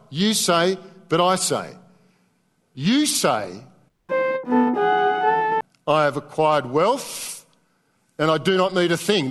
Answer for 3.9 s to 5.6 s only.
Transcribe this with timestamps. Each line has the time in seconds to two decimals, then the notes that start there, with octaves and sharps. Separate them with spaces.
4.10 C5
4.47 B3 A4
4.76 G#4 F#5
5.24 A4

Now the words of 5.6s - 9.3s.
I have acquired wealth and I do not need a thing.